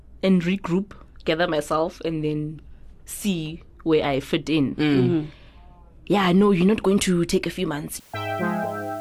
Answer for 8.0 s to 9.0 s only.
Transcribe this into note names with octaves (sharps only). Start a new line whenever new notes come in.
G#2 E5 G5
F3 G#3
G#2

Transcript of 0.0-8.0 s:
and regroup, gather myself, and then see where I fit in. Mm-hmm. Yeah, no, you're not going to take a few months.